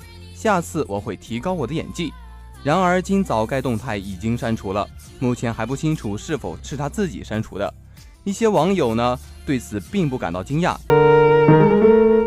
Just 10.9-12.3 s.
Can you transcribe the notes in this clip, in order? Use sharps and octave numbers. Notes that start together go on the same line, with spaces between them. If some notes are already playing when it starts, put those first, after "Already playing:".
Already playing: D3 A#4
D#3
G#3
G#3
A3 A#4